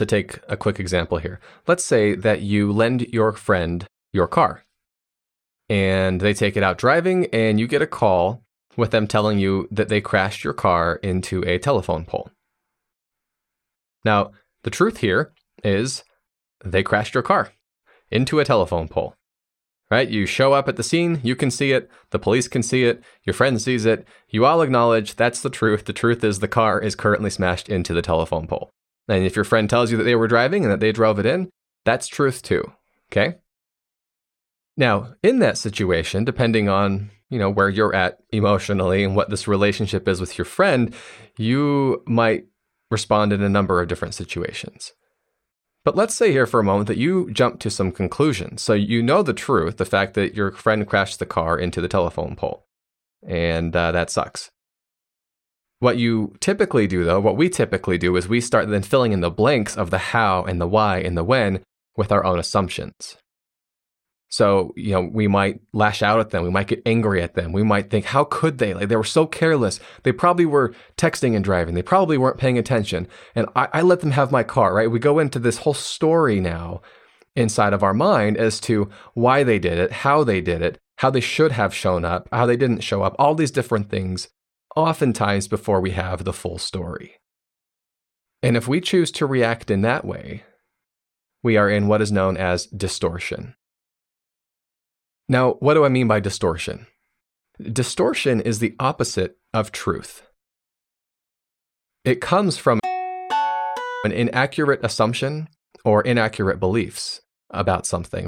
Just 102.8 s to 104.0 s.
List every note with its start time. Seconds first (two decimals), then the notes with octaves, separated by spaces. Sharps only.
102.83 F#4
103.30 C#5 F#5 A5
103.77 B4